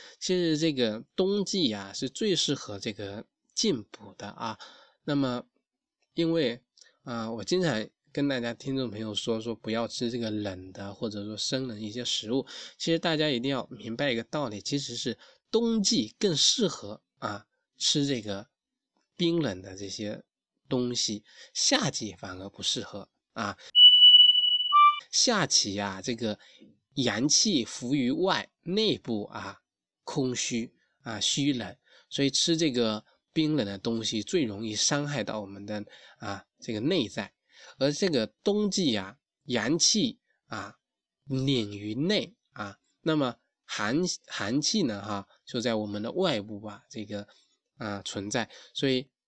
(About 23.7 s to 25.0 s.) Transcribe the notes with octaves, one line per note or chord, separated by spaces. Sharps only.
F#7
D6